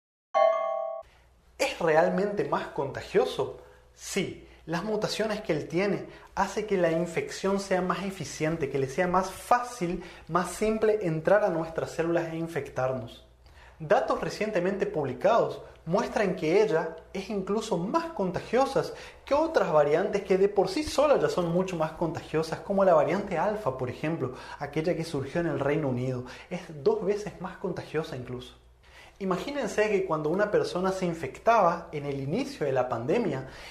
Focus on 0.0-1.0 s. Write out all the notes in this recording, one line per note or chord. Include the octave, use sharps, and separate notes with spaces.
D#5 E5 F#5 G5 C#6
D6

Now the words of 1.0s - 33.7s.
¿Es realmente más contagioso? Sí, las mutaciones que él tiene hace que la infección sea más eficiente, que le sea más fácil, más simple entrar a nuestras células e infectarnos. Datos recientemente publicados muestran que ella es incluso más contagiosa que otras variantes que de por sí solas ya son mucho más contagiosas, como la variante alfa, por ejemplo, aquella que surgió en el Reino Unido. Es dos veces más contagiosa incluso. Imagínense que cuando una persona se infectaba en el inicio de la pandemia,